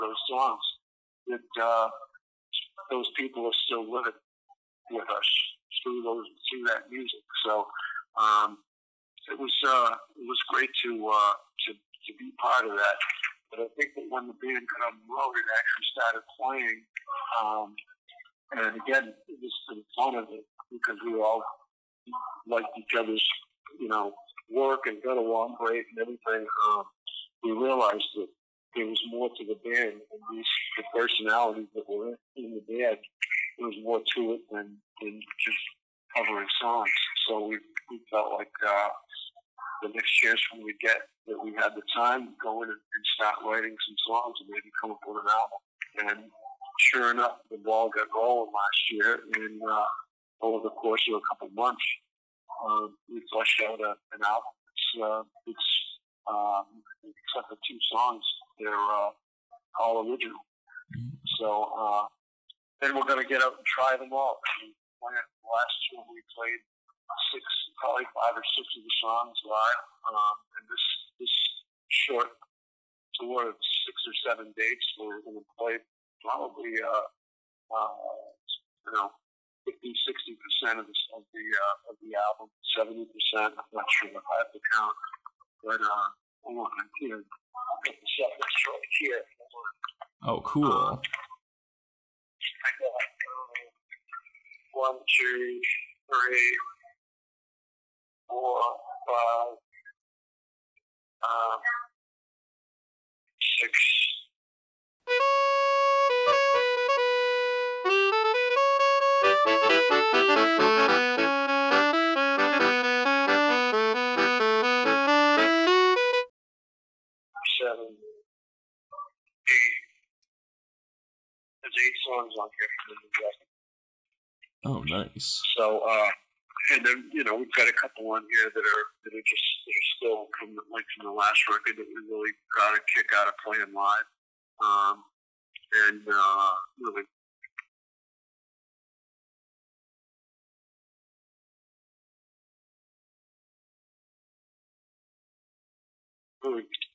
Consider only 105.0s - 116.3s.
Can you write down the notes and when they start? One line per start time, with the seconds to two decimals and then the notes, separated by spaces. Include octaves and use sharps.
105.09 B4
105.20 C#5
106.10 B4
106.27 D5
106.32 C#5
106.55 B4
106.77 B4
106.88 C#5
106.98 B4
107.85 F#4
107.89 G4
108.12 A4
108.24 A4
108.34 B4
108.50 B4
108.56 C#5
108.79 C#5
109.01 C#5
109.23 G4 B4 D5
109.46 E4 A4 C#5
109.62 A4
109.69 E4 G4 B4
109.91 D4 F#4 A4
110.13 B3 E4 G4
110.29 D4
110.36 A3 C#4 E4
110.59 D3 F#3 A3
110.77 C#4
110.88 E3 G3 B3
111.17 E3 A3 C#4
111.47 C#4
111.71 G3 B3 D4
111.93 E4
112.16 C#4
112.38 G3 B3 D4
112.52 C#4
112.59 E3 G3 B3
112.83 B3
113.05 C#4
113.27 G3 B3 D4
113.49 B3
113.72 A3
113.94 B3
114.17 E3 G3 B3
114.39 A3
114.62 B3
114.85 E3 A3 C#4
115.07 D4
115.37 A3 C#4 E4
115.66 F#4
115.96 B4
116.13 B4